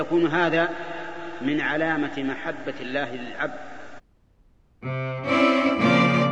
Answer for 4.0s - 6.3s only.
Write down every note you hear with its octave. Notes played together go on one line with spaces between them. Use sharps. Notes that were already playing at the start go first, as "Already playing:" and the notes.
C3
C4 C#4 E4 D5
A#2 C#3 F3 C4 D5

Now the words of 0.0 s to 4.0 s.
يكون هذا من علامة محبة الله للعبد.